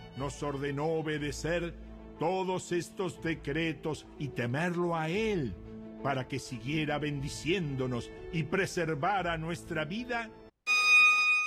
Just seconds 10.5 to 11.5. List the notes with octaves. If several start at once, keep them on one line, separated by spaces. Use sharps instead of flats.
D#6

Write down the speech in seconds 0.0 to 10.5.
nos ordenó obedecer todos estos decretos y temerlo a Él, para que siguiera bendiciéndonos y preservara nuestra vida